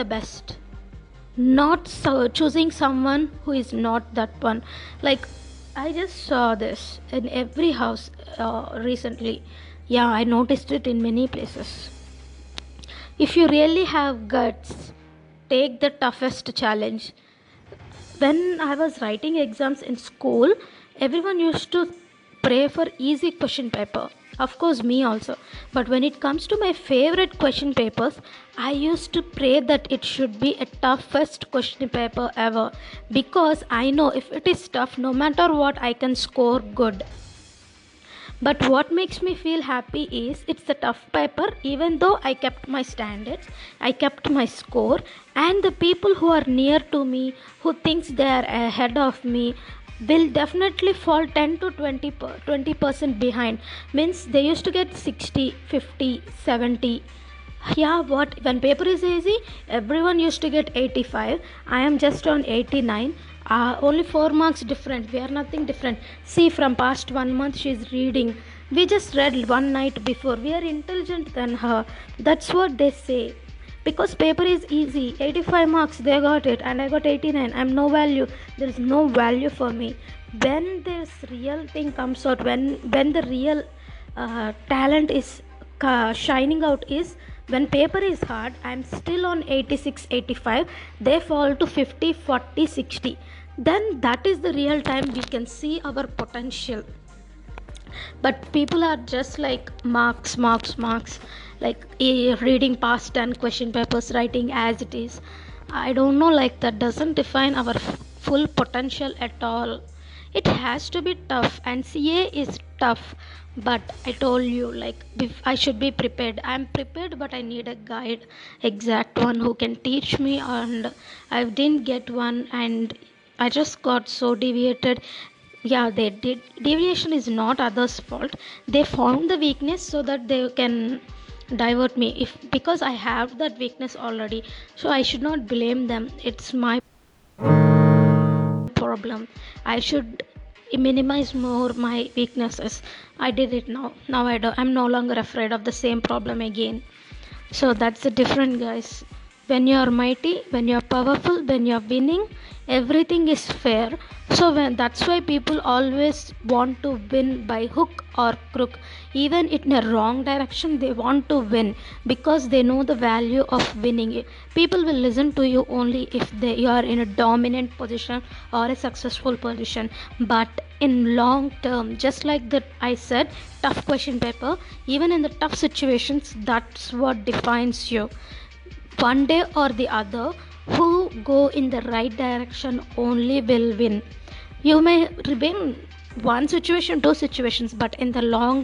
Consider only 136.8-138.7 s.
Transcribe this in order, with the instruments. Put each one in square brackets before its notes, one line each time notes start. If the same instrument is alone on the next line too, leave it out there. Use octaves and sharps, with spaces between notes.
[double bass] A2 D#3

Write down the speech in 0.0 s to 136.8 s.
best. Not so choosing someone who is not that one. Like i just saw this in every house uh, recently. Yeah i noticed it in many places. If you really have guts take the toughest challenge. When i was writing exams in school everyone used to pray for easy question paper. Of course me also. But when it comes to my favorite question papers i used to pray that it should be a toughest question paper ever. Because i know if it is tough no matter what i can score good. But what makes me feel happy is it's a tough paper. Even though i kept my standards i kept my score. And the people who are near to me who thinks they are ahead of me will definitely fall 10 to 20 20 percent behind. Means they used to get 60 50 70 yeah what when paper is easy everyone used to get 85 i am just on 89 uh, only 4 marks different. We are nothing different. See from past one month she is reading. We just read one night before. We are intelligent than her. That's what they say because paper is easy. 85 marks they got it and i got 89 i'm no value. There is no value for me. When this real thing comes out when when the real uh, talent is uh, shining out is when paper is hard i'm still on 86 85 they fall to 50 40 60 then that is the real time we can see our potential. But people are just like marks marks marks like reading past and question papers writing as it is. I don't know like that doesn't define our full potential at all. It has to be tough and ca is tough but i told you like i should be prepared. I'm prepared but i need a guide exact one who can teach me and i didn't get one and i just got so deviated. Yeah they did deviation is not others fault. They found the weakness so that they can divert me if because i have that weakness already. So i should not blame them. It's my